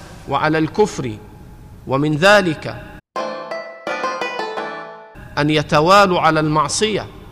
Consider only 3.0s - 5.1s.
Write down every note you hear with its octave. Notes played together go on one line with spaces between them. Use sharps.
E3 A3 D4 C5
E5
F3 B3 D4 D5
C5
B4
A4
E3 A3 D4